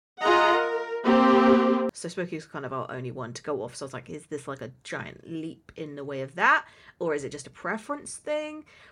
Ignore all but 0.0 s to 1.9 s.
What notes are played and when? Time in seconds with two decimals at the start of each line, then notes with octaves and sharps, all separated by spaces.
0.20 F4 G#4 D#5 F#5 A#5
0.53 A#4
1.03 A#3 C4 G4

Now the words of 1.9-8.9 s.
So Smokey was kind of our only one to go off. So I was like, is this like a giant leap in the way of that? Or is it just a preference thing?